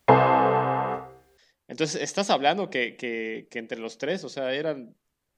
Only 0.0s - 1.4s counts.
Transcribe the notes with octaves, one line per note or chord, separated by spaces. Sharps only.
C2 A4 B4 C5 G#5 C7